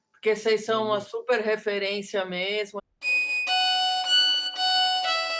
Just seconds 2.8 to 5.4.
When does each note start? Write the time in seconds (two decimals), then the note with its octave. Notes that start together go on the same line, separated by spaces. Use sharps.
3.03 D#7
3.47 F#5
4.07 F#6
4.57 F#5
5.07 E5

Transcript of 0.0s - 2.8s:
porque vocês são uma super referência mesmo.